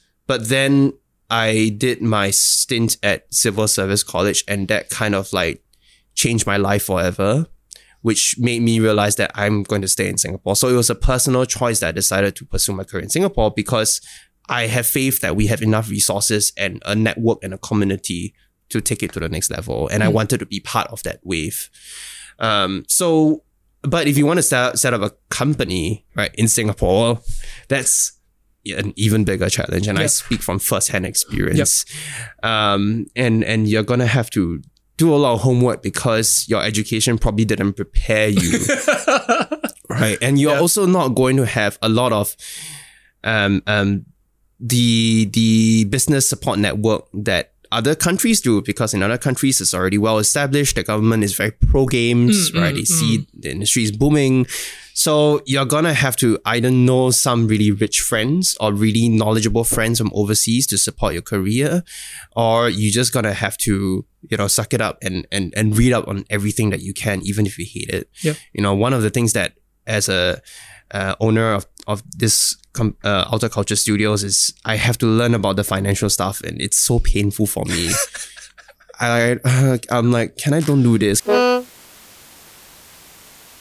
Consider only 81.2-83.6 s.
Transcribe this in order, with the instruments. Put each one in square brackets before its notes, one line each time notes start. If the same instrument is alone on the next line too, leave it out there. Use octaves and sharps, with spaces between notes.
[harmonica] G#3 B3